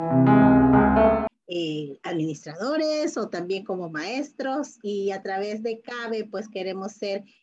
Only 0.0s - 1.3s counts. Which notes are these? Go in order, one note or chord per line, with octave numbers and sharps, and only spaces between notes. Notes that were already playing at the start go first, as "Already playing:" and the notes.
Already playing: E3
C3
G#3
C#2
C#2 G#3
A3